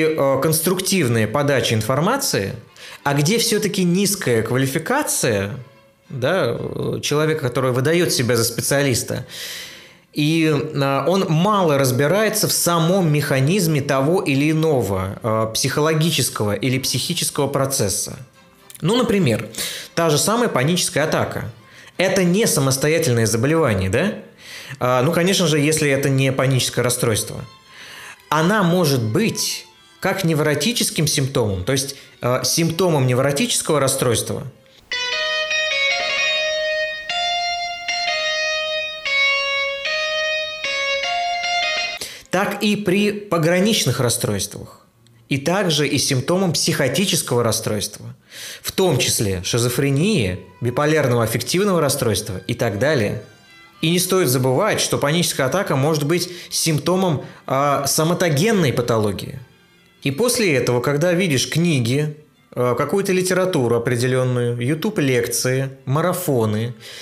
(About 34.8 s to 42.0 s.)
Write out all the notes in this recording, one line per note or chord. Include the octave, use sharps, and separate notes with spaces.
B4
D#5
D#5
C#5
F5
D#5
C#5
D#5
F5
F5
D#5
C#5
D#5
C#5
F5
F5
D#5
F5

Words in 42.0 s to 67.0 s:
так и при пограничных расстройствах и также и симптомом психотического расстройства, в том числе шизофрении, биполярного аффективного расстройства и так далее. И не стоит забывать, что паническая атака может быть симптомом э, соматогенной патологии. И после этого, когда видишь книги э, какую-то литературу определенную, YouTube-лекции, марафоны,